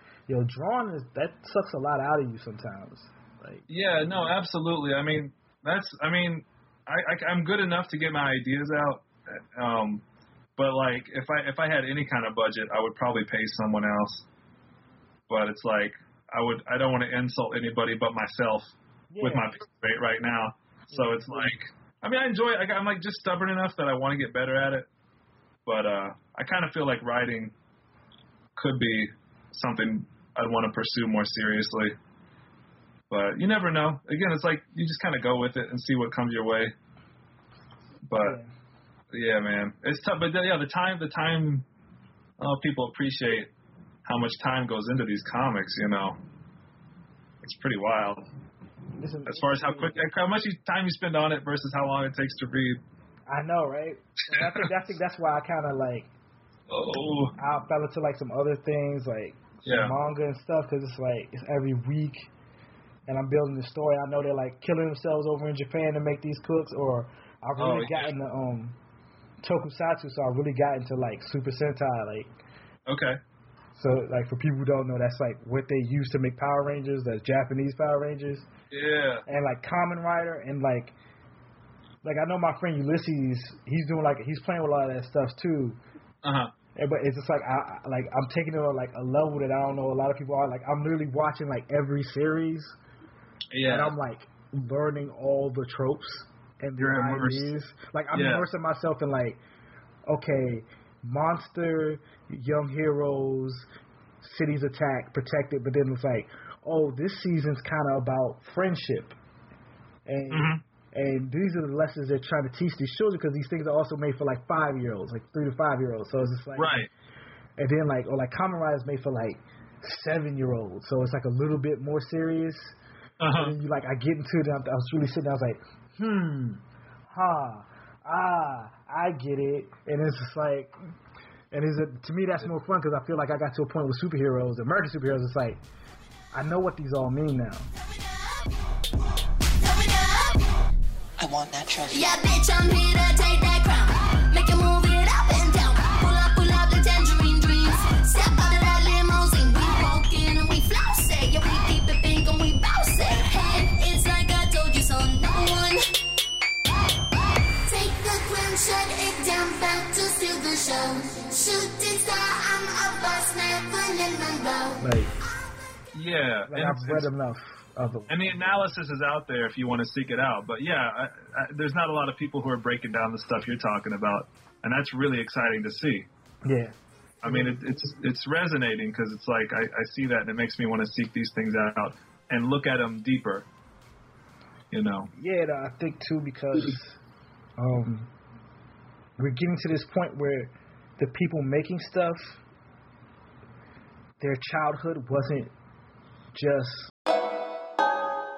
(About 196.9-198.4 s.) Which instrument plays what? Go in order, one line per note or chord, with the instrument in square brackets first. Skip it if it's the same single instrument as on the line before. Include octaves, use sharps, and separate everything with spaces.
[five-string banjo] B4 E5 F#5
[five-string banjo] G#4 [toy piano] C#5 A5